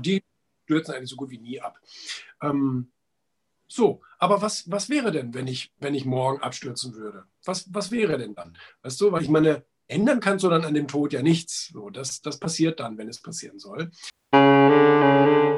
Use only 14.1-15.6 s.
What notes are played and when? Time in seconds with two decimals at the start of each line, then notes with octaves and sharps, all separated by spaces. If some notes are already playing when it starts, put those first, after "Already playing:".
14.33 C#3
14.69 D3
15.02 C#3
15.25 D3